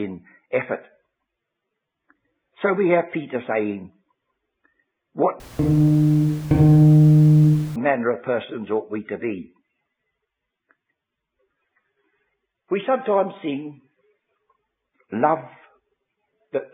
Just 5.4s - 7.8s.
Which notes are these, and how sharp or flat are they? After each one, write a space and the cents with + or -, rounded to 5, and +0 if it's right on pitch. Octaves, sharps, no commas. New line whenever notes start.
D#3 -45
D#3 -35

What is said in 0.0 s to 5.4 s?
in effort. So we have Peter saying, what